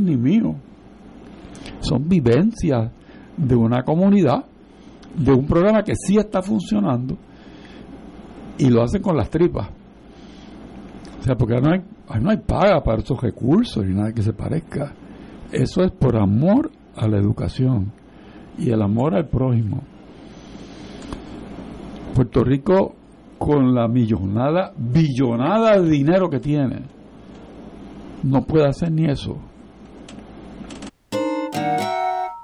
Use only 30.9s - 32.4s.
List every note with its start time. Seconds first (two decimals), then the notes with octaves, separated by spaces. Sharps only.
31.12 D4 D#4 A#4 C5 A#5
31.52 G2 D#3 A#3 D4 D5 F#5
31.78 F#4 E5 G5 A#5 E6